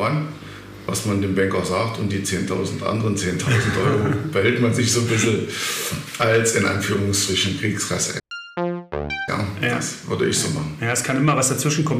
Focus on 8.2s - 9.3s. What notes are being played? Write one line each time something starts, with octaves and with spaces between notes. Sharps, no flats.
F6
F3
D2
G5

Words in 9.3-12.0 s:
Ja, ja. Das würde ich so machen. Ja, es kann immer was dazwischen kommen.